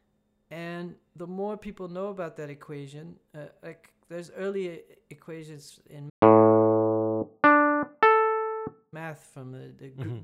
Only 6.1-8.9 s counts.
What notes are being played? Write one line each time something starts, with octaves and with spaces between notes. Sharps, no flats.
A2
D4
A4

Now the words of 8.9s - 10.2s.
math from the, the Mhm.